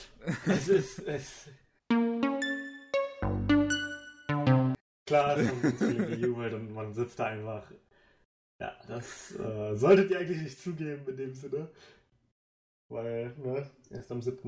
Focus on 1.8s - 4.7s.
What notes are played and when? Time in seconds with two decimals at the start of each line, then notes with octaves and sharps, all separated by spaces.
1.90 A#3
2.23 C#4
2.42 A6
2.94 C#5
3.22 G1
3.49 D4
3.70 F#6
4.29 D3
4.47 C3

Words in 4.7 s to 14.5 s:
klar, es uns viele gejubelt und man sitzt da einfach. Ja, das äh, solltet ihr eigentlich nicht zugeben in dem Sinne. Weil, ne, erst am 7.